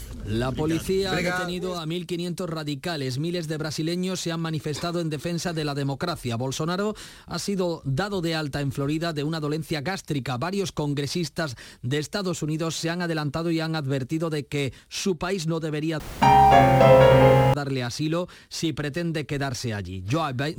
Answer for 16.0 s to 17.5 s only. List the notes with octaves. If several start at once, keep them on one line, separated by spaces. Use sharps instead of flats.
C#2 G5 A#5
C3 F3 C#5 F5
C#2 C5 E5
A#4 C#5
C3 F3
G#4 C5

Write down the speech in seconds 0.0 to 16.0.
La policía ha detenido a 1.500 radicales. Miles de brasileños se han manifestado en defensa de la democracia. Bolsonaro ha sido dado de alta en Florida de una dolencia gástrica. Varios congresistas de Estados Unidos se han adelantado y han advertido de que su país no debería